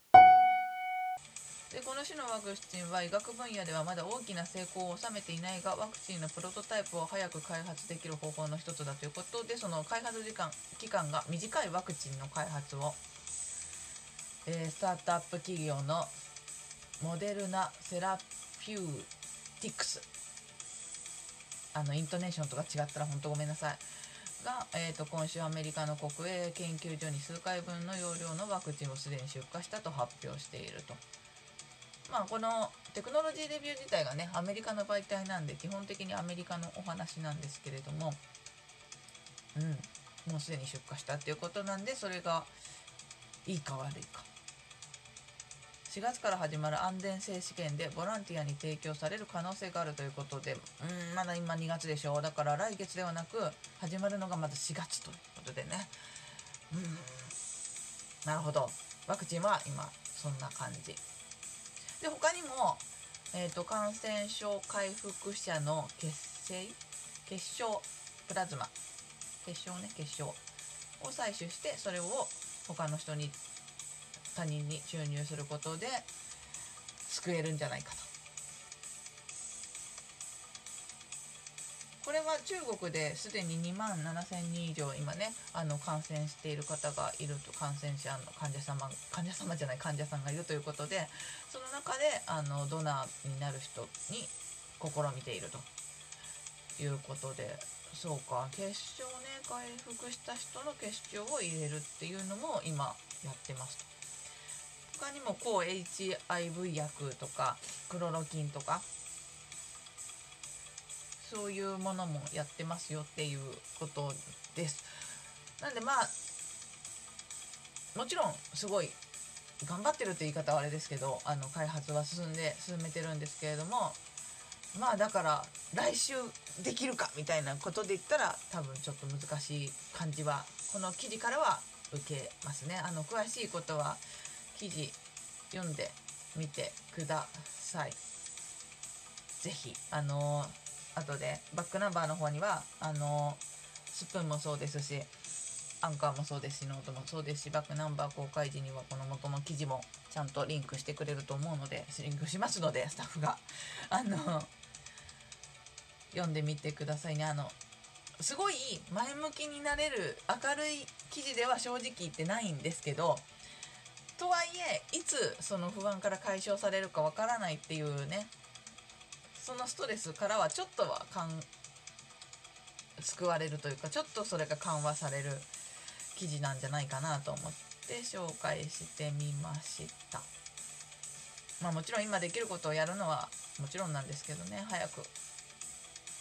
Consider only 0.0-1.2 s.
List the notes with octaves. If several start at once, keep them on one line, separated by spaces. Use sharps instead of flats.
F#5